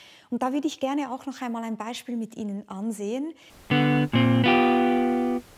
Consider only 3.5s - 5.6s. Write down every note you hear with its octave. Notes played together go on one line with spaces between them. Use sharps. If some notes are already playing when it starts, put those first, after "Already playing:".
D3 B3
A#2 C4
B3 F4 G4